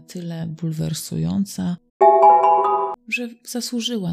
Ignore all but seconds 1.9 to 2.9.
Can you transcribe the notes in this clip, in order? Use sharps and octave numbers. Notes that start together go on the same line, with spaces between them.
G4 E5 G#5
G#5 B5
B4
G#5 B5
G4
B5 D#6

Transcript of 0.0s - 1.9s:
tyle bulwersująca,